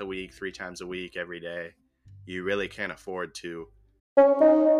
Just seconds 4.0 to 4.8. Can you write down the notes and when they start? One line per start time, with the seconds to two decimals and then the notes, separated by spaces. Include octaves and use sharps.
4.17 C#4
4.41 D#4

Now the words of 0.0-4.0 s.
week, three times a week, every day. You really can't afford to